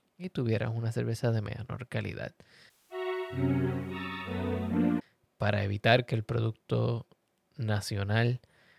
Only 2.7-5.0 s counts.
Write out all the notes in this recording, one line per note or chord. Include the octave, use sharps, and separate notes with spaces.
F#4 E5 A#5 C#6
F#2 C3 F#3 C#4
A#5 C#6 D#6 E6 A6
F#2 A3 B3
F3 A#3 D4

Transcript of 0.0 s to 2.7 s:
y tuvieras una cerveza de menor calidad.